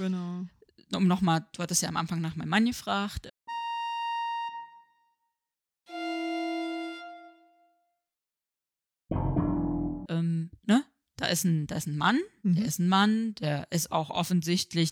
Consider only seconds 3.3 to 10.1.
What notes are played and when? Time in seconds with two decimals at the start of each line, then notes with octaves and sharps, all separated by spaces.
3.48 A#5
5.91 E4 F5
9.11 F1 F#2 D#3
9.36 E1 E3 F#3 D4